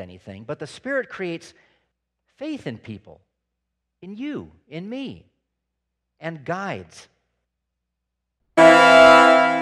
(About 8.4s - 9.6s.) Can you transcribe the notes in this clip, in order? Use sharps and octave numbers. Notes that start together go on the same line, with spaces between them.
E3 C4 E4 E5 F5